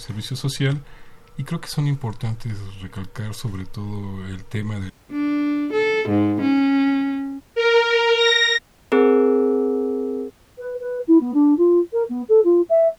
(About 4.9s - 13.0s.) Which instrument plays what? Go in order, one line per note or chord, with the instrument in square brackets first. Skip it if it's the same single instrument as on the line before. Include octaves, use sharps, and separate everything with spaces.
[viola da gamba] D4
A4
G#2
C#4
[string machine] A#4
A#6
[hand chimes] C4 G#4 A#4
[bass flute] B4
B4
E4
B3
D4
F4
A#4
B3
A4
F4
E5